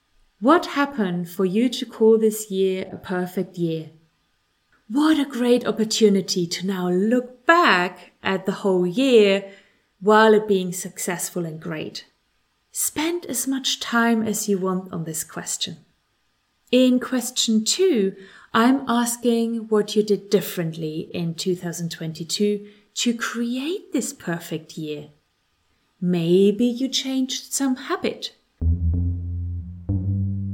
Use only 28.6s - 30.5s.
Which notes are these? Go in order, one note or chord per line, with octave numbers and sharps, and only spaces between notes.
E2
F2
E2
F2
G2
F#2
G2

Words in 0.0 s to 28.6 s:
What happened for you to call this year a perfect year? What a great opportunity to now look back at the whole year while it being successful and great. Spend as much time as you want on this question. In question two, I'm asking what you did differently in 2022 to create this perfect year. Maybe you changed some habit